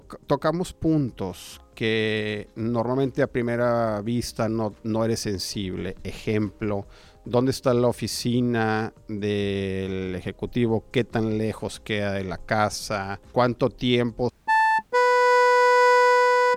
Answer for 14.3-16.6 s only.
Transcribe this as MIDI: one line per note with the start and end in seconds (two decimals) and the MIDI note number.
14.48 14.78 81
14.93 16.53 71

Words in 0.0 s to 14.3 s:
tocamos puntos que normalmente a primera vista no, no eres sensible. Ejemplo, dónde está la oficina del ejecutivo, qué tan lejos queda de la casa, cuánto tiempo